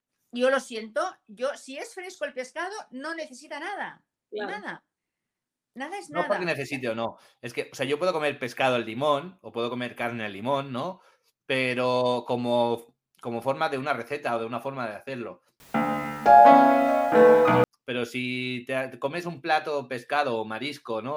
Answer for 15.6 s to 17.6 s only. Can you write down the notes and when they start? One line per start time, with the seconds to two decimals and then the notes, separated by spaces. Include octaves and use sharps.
15.74 D2
16.26 D5 F5 G#5
16.45 B3 C#4 E5
16.86 D#5
17.12 D#2 A3 B4
17.45 B1 D#6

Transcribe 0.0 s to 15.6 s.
Yo lo siento, yo si es fresco el pescado, no necesita nada, nada. Nada es nada. No porque necesite o no. Es que, o sea, yo puedo comer pescado al limón o puedo comer carne al limón, ¿no? Pero como, como forma de una receta o de una forma de hacerlo.